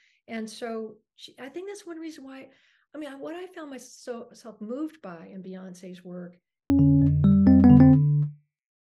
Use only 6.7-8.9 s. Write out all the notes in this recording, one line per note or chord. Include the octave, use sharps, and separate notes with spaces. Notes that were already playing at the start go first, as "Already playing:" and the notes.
Already playing: F2 C#4
D3
F2
G3
F2 C4
B3
D3
C4